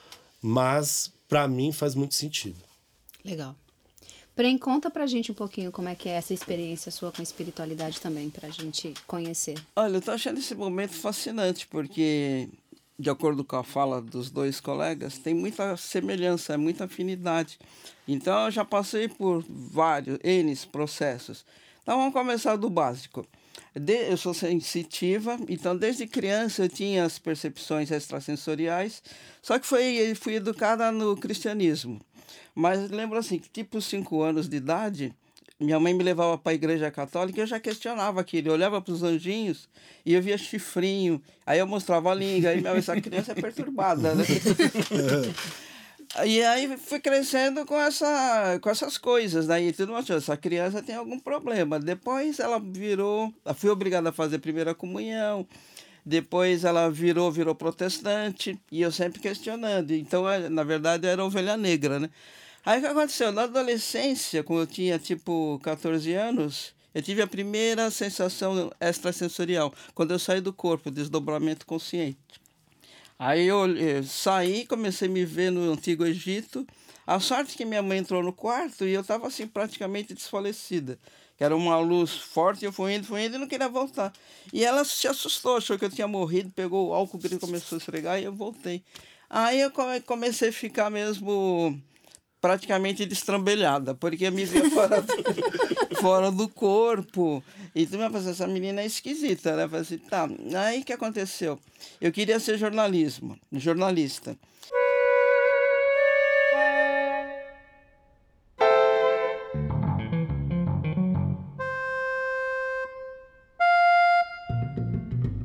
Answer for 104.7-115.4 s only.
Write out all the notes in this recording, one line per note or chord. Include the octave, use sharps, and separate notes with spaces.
B4 C#5
D5
C#4
A4 C5 E5 G5
D2
D1
F#1
A2
E3
C#2
F3
F#1
D#3
F#3
F#1
C5
F5
A#2
C#3
A#1
A3
B2
G#1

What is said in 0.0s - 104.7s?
mas para mim faz muito sentido. Legal. Prem, conta pra gente um pouquinho como é que é essa experiência sua com a espiritualidade também, pra gente conhecer. Olha, eu tô achando esse momento fascinante, porque, de acordo com a fala dos dois colegas, tem muita semelhança, muita afinidade. Então, eu já passei por vários, N processos. Então, vamos começar do básico. De- eu sou sensitiva, então desde criança eu tinha as percepções extrasensoriais, só que foi, fui educada no cristianismo. Mas lembro assim, tipo 5 anos de idade, minha mãe me levava para a igreja católica e eu já questionava aquilo. Eu olhava para os anjinhos e eu via chifrinho. Aí eu mostrava a língua. Aí minha mãe, essa criança é perturbada, né? E aí fui crescendo com, essa, com essas coisas, né? Tudo mais, essa criança tem algum problema. Depois ela virou, fui obrigada a fazer a primeira comunhão. Depois ela virou, virou protestante. E eu sempre questionando. Então, eh, na verdade, era ovelha negra, né? Aí o que aconteceu? Na adolescência, quando eu tinha tipo 14 anos, eu tive a primeira sensação extrasensorial. Quando eu saí do corpo, desdobramento consciente. Aí eu eh, saí, comecei a me ver no Antigo Egito. A sorte que minha mãe entrou no quarto e eu estava assim praticamente desfalecida. Era uma luz forte, eu fui indo, fui indo e não queria voltar. E ela se assustou, achou que eu tinha morrido, pegou o álcool que começou a esfregar e eu voltei. Aí eu come- comecei a ficar mesmo praticamente destrambelhada, porque me via fora fora do corpo. E tu me falou, essa menina é esquisita, né? Falei assim, tá. Aí que aconteceu? Eu queria ser jornalismo, jornalista.